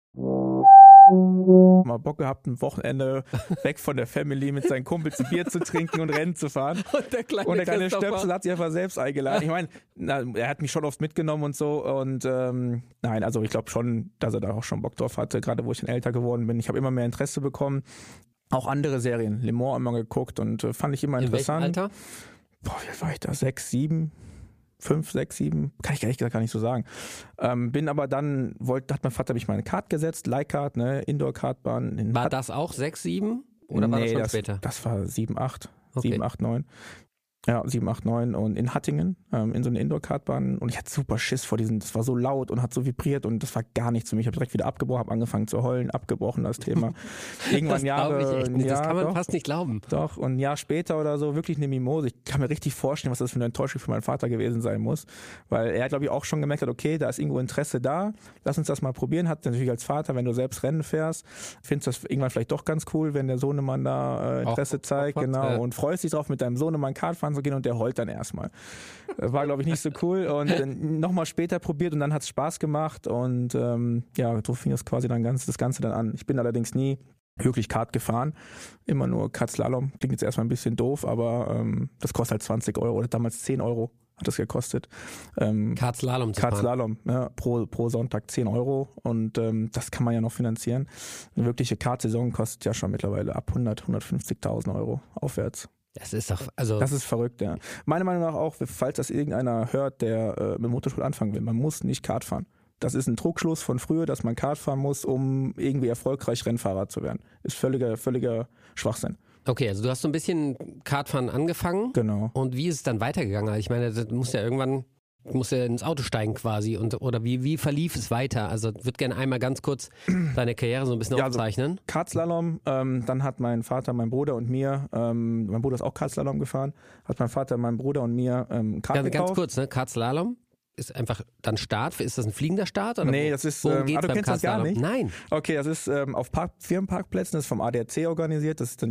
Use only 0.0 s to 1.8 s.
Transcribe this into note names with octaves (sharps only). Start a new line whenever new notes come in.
C2
G5
F#3
F#3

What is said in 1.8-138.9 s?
mal Bock gehabt, ein Wochenende weg von der Family mit seinen Kumpels ein Bier zu trinken und Rennen zu fahren. Und der kleine, Und der kleine. Stöpsel hat sich einfach selbst eingeladen. Ich meine, er hat mich schon oft mitgenommen und so. Und ähm, nein, also ich glaube schon, dass er da auch schon Bock drauf hatte, gerade wo ich dann älter geworden bin. Ich habe immer mehr Interesse bekommen. Auch andere Serien, Le Mans immer geguckt und äh, fand ich immer In welchem interessant. Alter? Boah, wie alt war ich da? Sechs, sieben? Fünf, sechs, sieben? Kann ich ehrlich gesagt gar nicht so sagen. Ähm, bin aber dann, wollte, hat mein Vater mich mal eine Kart gesetzt, Leihkart, ne, Indoor-Kartbahn. in War das auch sechs, sieben? Oder war das Nee, schon das, später? Das war 7, 8. Okay. 7, 8, 9. Ja, 7, 8, 9 und in Hattingen, ähm, in so einer Indoor-Kartbahn und ich hatte super Schiss vor diesen, das war so laut und hat so vibriert und das war gar nichts für mich. Ich habe direkt wieder abgebrochen, habe angefangen zu heulen, abgebrochen das Thema. Irgendwann Das Jahre, ich echt nicht. Das ja, kann man doch, fast nicht glauben. doch, und ein Jahr später oder so wirklich eine Mimose. Ich kann mir richtig vorstellen, was das für eine Enttäuschung für meinen Vater gewesen sein muss. Weil er, glaube ich, auch schon gemerkt hat, okay, da ist irgendwo Interesse da, lass uns das mal probieren. Hat natürlich als Vater, wenn du selbst Rennen fährst, findest du das irgendwann vielleicht doch ganz cool, wenn der Sohnemann da äh, Interesse Auch- zeigt, auch genau, ja. und freust dich drauf, mit deinem Sohnemann Kart fahren zu gehen und der heult dann erstmal. War, glaube ich, nicht so cool. Und dann nochmal später probiert und dann hat's Spaß gemacht und ähm, ja, so fing das quasi dann ganz, das Ganze dann an. Ich bin allerdings nie wirklich Kart gefahren. Immer nur Kart-Slalom. Klingt jetzt erstmal ein bisschen doof, aber ähm, das kostet halt 20 Euro oder damals 10 Euro hat das gekostet. Ähm, Kart-Slalom zu fahren. Kart-Slalom, ja, pro, pro Sonntag 10 Euro und ähm, das kann man ja noch finanzieren. Eine wirkliche Kart-Saison kostet ja schon mittlerweile ab 100, 150.000 Euro aufwärts. Das ist doch, also, Das ist verrückt, ja. Meiner Meinung nach auch, falls das irgendeiner hört, der äh, mit Motorsport anfangen will, man muss nicht Kart fahren. Das ist ein Trugschluss von früher, dass man Kart fahren muss, um irgendwie erfolgreich Rennfahrer zu werden. Ist völliger, völliger Schwachsinn. Okay, also du hast so ein bisschen Kartfahren angefangen. Genau. Und wie ist es dann weitergegangen? Also Ich meine, das muss ja irgendwann, muss ja ins Auto steigen quasi. Und, oder wie, wie verlief es weiter? Also ich würde gerne einmal ganz kurz deine Karriere so ein bisschen Ja, also- aufzeichnen. Kartslalom, ähm, dann hat mein Vater, mein Bruder und mir, ähm, mein Bruder ist auch Kartslalom gefahren, hat mein Vater, mein Bruder und mir ähm, Kart Ganz, gekauft. ganz kurz, ne? Kartslalom ist einfach dann Start. Ist das ein fliegender Start? Oder Nee, das ist, ähm, ah, du kennst das gar nicht? Nein. Okay, das ist ähm, auf Park Firmenparkplätzen, das ist vom ADAC organisiert, das sind dann